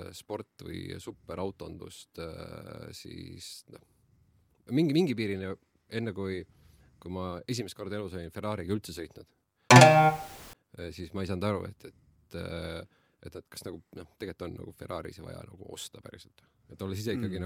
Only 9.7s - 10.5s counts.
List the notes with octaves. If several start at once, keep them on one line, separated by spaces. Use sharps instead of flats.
B2
F3
D#3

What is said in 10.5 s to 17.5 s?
siis ma ei saanud aru, et, et et, et kas nagu noh, tegelikult on nagu Ferrari'si vaja nagu osta päriselt. et olles ise ikkagi mm.